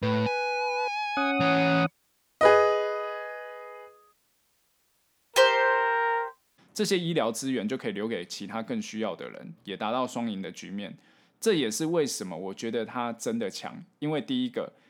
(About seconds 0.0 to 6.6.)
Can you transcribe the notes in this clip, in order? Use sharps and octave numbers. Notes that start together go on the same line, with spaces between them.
A2 B4
G#5
C#4 F#5 D#6
E3 C#5
G#4 B4 D#5
G4 A#4 C5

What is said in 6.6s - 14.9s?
这些医疗资源就可以留给其他更需要的人，也达到双赢的局面。这也是为什么我觉得它真的强，因为第一个，